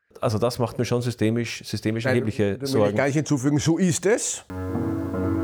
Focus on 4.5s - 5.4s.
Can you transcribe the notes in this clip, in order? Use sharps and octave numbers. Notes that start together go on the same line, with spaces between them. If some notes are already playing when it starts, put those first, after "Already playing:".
Already playing: F#2
A2
B2
A2
A2
F#2
A2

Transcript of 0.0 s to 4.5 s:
also das macht mir schon systemisch, systemisch erhebliche da will ich Sorgen. gar nicht hinzufügen, so ist es.